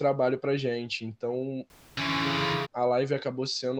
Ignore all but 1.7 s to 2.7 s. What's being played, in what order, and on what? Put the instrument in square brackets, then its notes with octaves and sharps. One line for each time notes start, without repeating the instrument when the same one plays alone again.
[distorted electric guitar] D3 E3 [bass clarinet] C#4
[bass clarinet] C#3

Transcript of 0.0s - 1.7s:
trabalho para gente. Então,